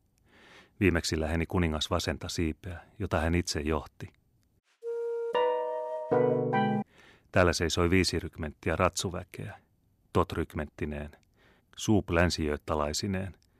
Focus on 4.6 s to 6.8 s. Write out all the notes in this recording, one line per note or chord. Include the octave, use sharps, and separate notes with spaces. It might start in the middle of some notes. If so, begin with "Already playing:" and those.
A#4
B4 D5 D#5 A#5
B2 D3 A#4 B4 F#5
G#3 G5 B5